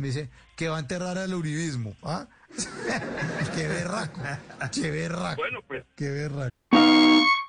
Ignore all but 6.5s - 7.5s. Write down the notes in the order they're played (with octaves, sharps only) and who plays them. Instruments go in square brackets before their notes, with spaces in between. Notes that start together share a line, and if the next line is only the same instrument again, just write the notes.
[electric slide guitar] B3 D#4 F5 [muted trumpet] C#6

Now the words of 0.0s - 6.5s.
Me dice, que va a enterrar al uribismo. ¿Ah? qué berraco, qué berraco. Bueno, pues Qué berraco.